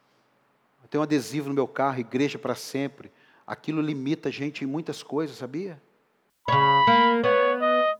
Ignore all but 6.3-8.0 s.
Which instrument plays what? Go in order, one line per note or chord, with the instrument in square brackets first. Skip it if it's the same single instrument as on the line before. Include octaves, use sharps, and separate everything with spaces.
[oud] C#3 C#5 [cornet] B5
[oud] A#3
[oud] B3 [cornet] C#5
[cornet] D#5